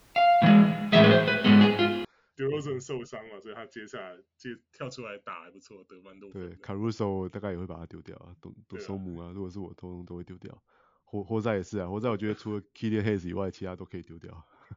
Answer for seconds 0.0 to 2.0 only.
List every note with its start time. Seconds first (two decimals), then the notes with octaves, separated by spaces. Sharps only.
0.16 F5
0.42 A2 E3 G#3
0.92 A2 E3 G#3 E5
1.04 B4
1.11 C5
1.28 B4
1.44 G#2 G#3 B3 A4
1.61 G#4
1.79 F4